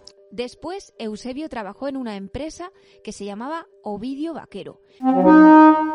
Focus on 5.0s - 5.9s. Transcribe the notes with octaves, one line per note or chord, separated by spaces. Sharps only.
C4
F#3
D#4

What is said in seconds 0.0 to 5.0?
Después, Eusebio trabajó en una empresa que se llamaba Ovidio Vaquero.